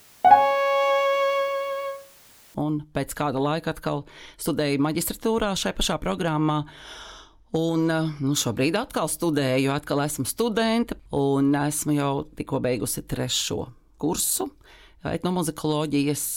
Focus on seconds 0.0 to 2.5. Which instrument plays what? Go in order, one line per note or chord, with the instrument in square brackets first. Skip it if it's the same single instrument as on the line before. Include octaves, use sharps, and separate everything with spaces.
[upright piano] F#5
[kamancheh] C#5 [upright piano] G#5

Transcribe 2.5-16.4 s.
un pēc kāda laika atkal studēju maģistratūrā šai pašā programmā. Un eh, nu, šobrīd atkal studēju, atkal esmu studente, un esmu jau tikko beigusi trešo kursu etnomuzikoloģijas